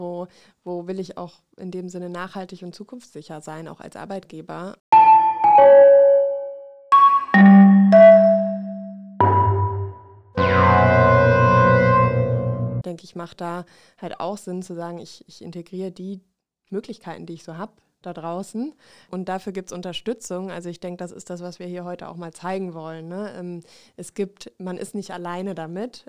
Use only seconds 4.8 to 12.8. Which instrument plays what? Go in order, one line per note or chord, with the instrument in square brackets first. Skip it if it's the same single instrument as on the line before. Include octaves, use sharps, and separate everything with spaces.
[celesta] A5
G#5
C#5
[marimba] C#6
G3
E5
G2
[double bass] B1 A#2 [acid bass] F#2 [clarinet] B4 [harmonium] C5